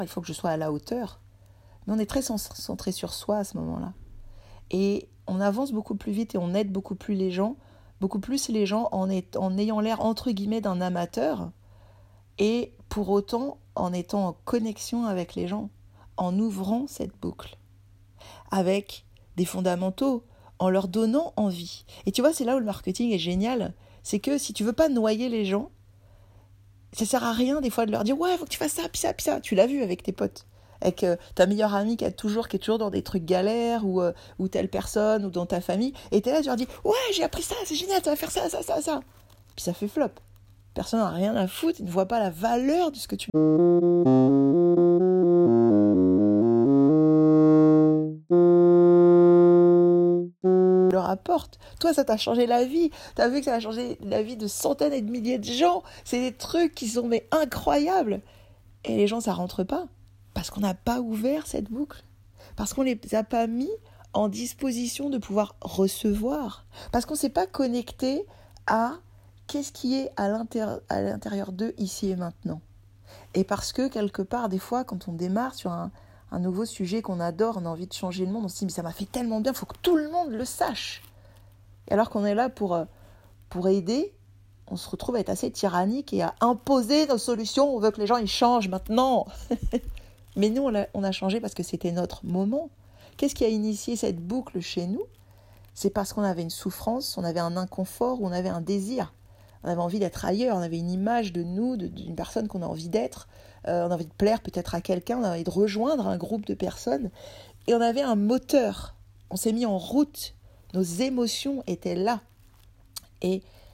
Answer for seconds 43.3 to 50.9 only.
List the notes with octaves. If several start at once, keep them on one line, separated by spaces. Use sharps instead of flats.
D#3
F3
F3
C3
C#3
F3
F3
F#3
F3
A#2
G#2
F#2
G#2
A#2
C#3
D#3
F3
F#3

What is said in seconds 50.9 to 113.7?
leur apportes. Toi, ça t'a changé la vie. Tu as vu que ça a changé la vie de centaines et de milliers de gens. C'est des trucs qui sont mais incroyables. Et les gens, ça rentre pas. Parce qu'on n'a pas ouvert cette boucle. Parce qu'on les a pas mis en disposition de pouvoir recevoir. Parce qu'on ne s'est pas connecté à qu'est-ce qui est à l'intérieur d'eux ici et maintenant. Et parce que quelque part, des fois, quand on démarre sur un, un nouveau sujet qu'on adore, on a envie de changer le monde, on se dit mais ça m'a fait tellement bien, il faut que tout le monde le sache. Et alors qu'on est là pour, euh, pour aider, on se retrouve à être assez tyrannique et à imposer nos solutions, on veut que les gens ils changent maintenant. mais nous, on a, on a changé parce que c'était notre moment. Qu'est-ce qui a initié cette boucle chez nous? C'est parce qu'on avait une souffrance, on avait un inconfort, on avait un désir. On avait envie d'être ailleurs, on avait une image de nous, d'une personne qu'on a envie d'être, euh, on a envie de plaire peut-être à quelqu'un, on a envie de rejoindre un groupe de personnes. Et on avait un moteur, on s'est mis en route, nos émotions étaient là. Et